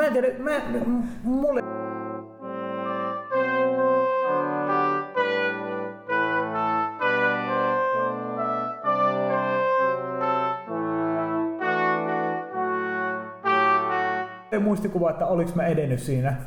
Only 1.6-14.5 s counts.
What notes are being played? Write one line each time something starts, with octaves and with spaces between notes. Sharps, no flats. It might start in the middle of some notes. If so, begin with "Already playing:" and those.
Already playing: A2 F#3 C4
A2 G3 C4
D5
B2 F#3 C4 C5
C5
D3 F#3 B3 D4
G4
A2 G3 D4 B4
B4
A2 E3 A3 B4
A4
B2 G3 D4 B4
C5
B2 A3 D4
E5
C3 G3 D4 D5
C5
C3 F#3 C4
A4
A2 E3 A3
E4
E3 A3 D4 F#4
F#4
A2 F#3 A3 F#4
A2 F#3 A3 G4
F#4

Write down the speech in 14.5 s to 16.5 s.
ei muistikuvaa, että oliks mä edennyt siinä,